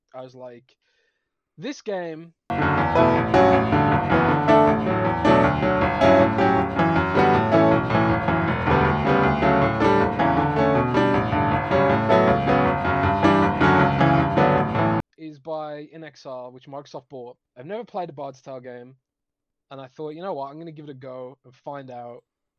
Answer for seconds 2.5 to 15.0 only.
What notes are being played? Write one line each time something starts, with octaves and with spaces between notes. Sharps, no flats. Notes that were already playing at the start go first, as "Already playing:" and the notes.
Already playing: F#1
F#2 D3
E2
B2 A3 E4 B4
A1
G2 F#3 C#4 F#4
A1
G2 D3
F#1
F#2 E3 B3
D3
A3 D4 A4 E5
A1
A2 F#3
E2
B2 F#3 A3 D4
D2
D3 F#3
G1
G2 F#3 C#4 E4
A2
F#3 C#4 G4
G1
F#2 E3
F#2
D3 G3 B3 F#4
A2
E3 A3 C#4 E4
B1
A2 E3
G1
F#2 E3
E1
D2 D3 G3 B3
D2
C#3 G3 B3
D2
C#3 F#3 A3
A2
G3 D4 A4
F#1
E2 C#3 E3
D3
A3 C#4
B2
G3 D4
A1
G2 D3
G1
F#2 C#3 G3 C#4
A2
F#3 B3 E4 A4
C#2
C#3 F#3 B3
G1
F#2 C#3
G2
E3 G3 D4
F#1
F#2 D3 F#3 C#4
C#2
C#3 E3
G2
D3 F#3 B3 D4
A1
A2 E3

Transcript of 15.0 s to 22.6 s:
is by inXile, which Microsoft bought. I've never played a Bard's Tale game, and I thought, you know what? I'm going to give it a go and find out